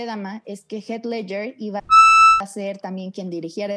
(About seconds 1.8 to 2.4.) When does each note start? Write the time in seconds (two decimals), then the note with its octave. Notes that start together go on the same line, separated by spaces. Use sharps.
1.91 E6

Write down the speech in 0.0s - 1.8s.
Dama es que Heath Ledger iba